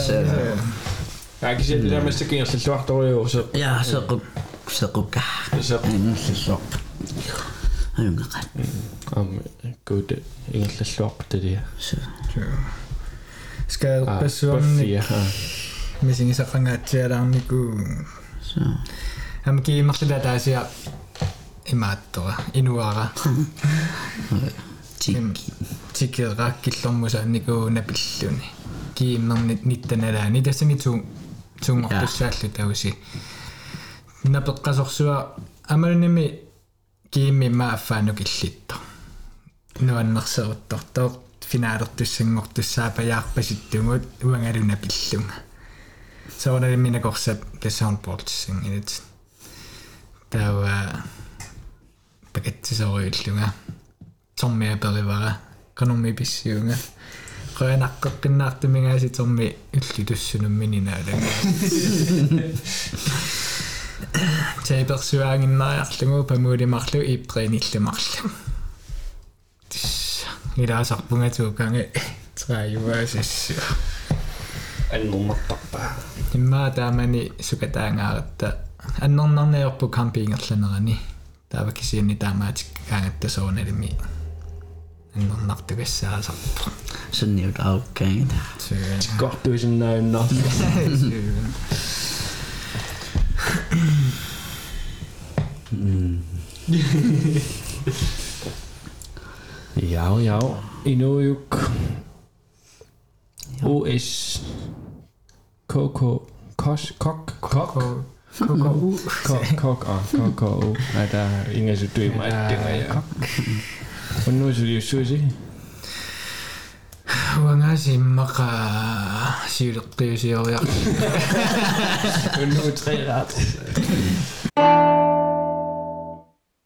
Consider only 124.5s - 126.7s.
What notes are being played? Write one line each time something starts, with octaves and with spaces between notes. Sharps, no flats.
E2 D4